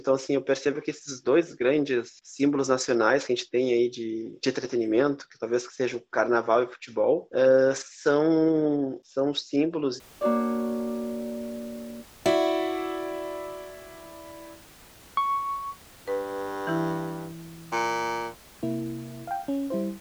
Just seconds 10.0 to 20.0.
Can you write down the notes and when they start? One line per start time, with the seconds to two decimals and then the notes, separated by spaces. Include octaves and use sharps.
10.21 A#3 D4 F#4 C#5 D5
12.26 E4 F#4 D5 E5
15.17 C#6
16.08 G2 B4
16.67 E3 E4
17.72 A#2
18.63 C3 A#3 E4
19.27 F5 G5
19.48 C#4
19.70 G3 E4 C5